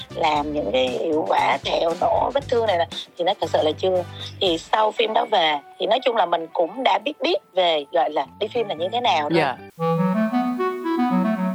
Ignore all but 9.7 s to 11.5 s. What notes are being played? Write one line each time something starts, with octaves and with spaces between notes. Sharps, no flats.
E3
F#3
A3
B3
F#4
E4
B3
F#3
A3
F#3